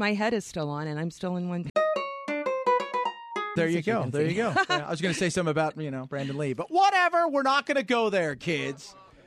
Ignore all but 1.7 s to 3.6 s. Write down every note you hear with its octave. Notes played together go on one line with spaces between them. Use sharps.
D#5
C#5
D4
C5
B4
C#5
B4
A#5
G#4